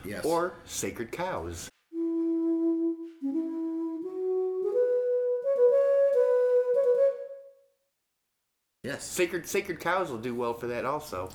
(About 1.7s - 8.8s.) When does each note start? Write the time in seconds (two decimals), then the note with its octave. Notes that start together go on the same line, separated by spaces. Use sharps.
1.93 E4
3.22 C#4
3.33 E4
4.03 F#4
4.63 G#4
4.74 B4
5.43 C#5
5.57 B4
5.70 C#5
6.14 B4
6.75 C#5
6.84 B4
6.96 C#5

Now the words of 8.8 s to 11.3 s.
Yes. Sacred Sacred Cows will do well for that also.